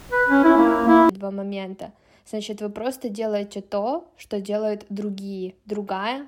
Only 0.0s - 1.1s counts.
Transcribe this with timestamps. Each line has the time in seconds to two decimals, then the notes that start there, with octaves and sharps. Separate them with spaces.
0.12 B4
0.29 C#4
0.44 E4
0.57 A#3
0.88 E4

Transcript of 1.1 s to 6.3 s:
два момента, значит, вы просто делаете то, что делают другие, другая